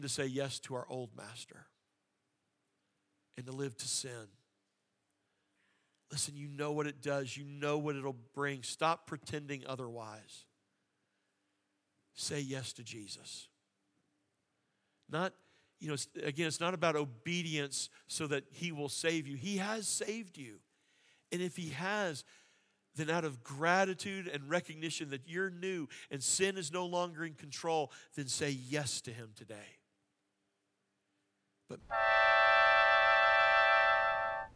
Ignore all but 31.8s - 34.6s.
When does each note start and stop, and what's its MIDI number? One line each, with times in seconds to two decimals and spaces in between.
31.92 34.42 73
31.92 34.42 74
31.92 34.42 76
31.92 34.42 79
31.92 34.42 81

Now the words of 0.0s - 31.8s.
to say yes to our old master and to live to sin. Listen, you know what it does, you know what it'll bring. Stop pretending otherwise. Say yes to Jesus. Not, you know, again, it's not about obedience so that He will save you. He has saved you. And if He has, then out of gratitude and recognition that you're new and sin is no longer in control, then say yes to Him today. But